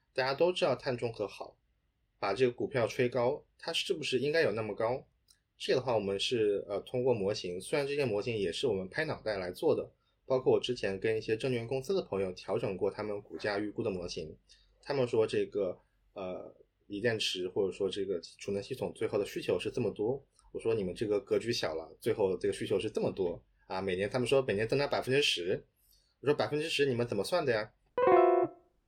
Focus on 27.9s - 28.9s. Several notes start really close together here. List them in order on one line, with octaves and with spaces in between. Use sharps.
B4 C5 F#4 F4 E5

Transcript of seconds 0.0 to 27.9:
大家都知道碳中和好，把这个股票吹高，它是不是应该有那么高？这个的话，我们是呃通过模型，虽然这些模型也是我们拍脑袋来做的。包括我之前跟一些证券公司的朋友调整过他们股价预估的模型，他们说这个呃锂电池或者说这个储能系统最后的需求是这么多，我说你们这个格局小了，最后这个需求是这么多啊，每年他们说每年增长百分之十，我说百分之十你们怎么算的呀？